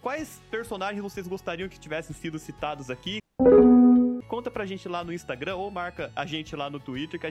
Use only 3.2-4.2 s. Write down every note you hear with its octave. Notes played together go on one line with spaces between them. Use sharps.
C4
B4
G#4
B3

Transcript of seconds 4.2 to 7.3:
Conta pra gente lá no Instagram ou marca a gente lá no Twitter que a